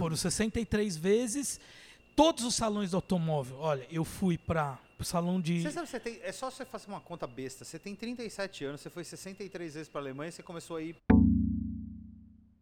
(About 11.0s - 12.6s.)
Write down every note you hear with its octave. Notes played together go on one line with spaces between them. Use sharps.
C#2 F#2 F#3 A3 B3 C#4